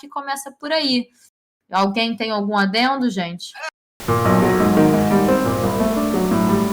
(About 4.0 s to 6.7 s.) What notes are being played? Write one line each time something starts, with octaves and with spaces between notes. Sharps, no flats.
A#2
B1
F#3
G#2
D#3
G#2
G3
C4
A#2
C2
A3
D4
F#3
A2
G3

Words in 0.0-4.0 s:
que começa por aí. Alguém tem algum adendo, gente?